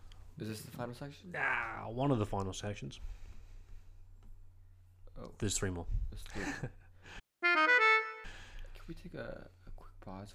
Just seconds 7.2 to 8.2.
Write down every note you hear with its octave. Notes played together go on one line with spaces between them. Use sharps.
F4
D#4
B4
A4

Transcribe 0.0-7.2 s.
Is this the final section? Ah, one of the final sections. Oh, There's three more. let's do it.